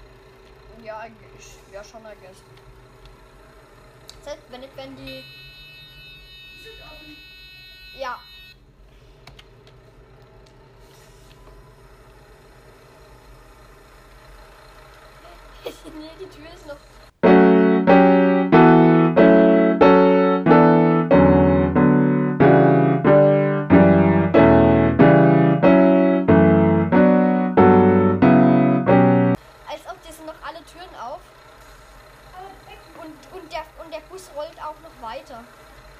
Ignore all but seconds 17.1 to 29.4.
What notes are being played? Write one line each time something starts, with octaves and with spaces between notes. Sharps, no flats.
F#3 A3 C#4 F#4
F#3 C#4 G4
E3 B3 F#4 A4
F#3 A3 C#4 E4
F#3 C#4 F#4 A4
E3 B3 D4 A4
E2 D3 F#3 C#4
D3 F#3 B3
C#3 E3 G3 D4 F#4
D3 G3 D4
F#2 E3 G3
E2 B2 A3 C#4 E4
C#3 E3 G3
F#3 C#4 E4
F#2 E3 A3
F#3 B3 D4 F#4
G2 F#3 B3 F#4 A4
C#3 F#3 B3 E4
B2 F#3 C#4 G4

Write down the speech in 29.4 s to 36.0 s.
Als ob die sind noch alle Türen auf. Und, und, der, und der Bus rollt auch noch weiter.